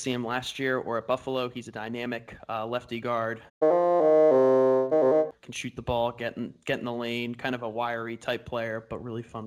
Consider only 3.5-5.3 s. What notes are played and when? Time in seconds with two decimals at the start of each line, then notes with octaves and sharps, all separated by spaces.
3.62 D#3
3.71 F3
4.01 D#3
4.31 C3
4.91 D#3
5.02 C3
5.12 D#3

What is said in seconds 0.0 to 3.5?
see him last year or at Buffalo, he's a dynamic uh, lefty guard,